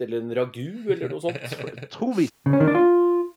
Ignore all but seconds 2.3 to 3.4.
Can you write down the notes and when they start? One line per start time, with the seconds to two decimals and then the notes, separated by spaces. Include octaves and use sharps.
2.46 C#3
2.53 C#4
2.60 D#3
2.67 D4
2.75 F4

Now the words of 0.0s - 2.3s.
eller en ragu eller noe sånt? Jeg tror vi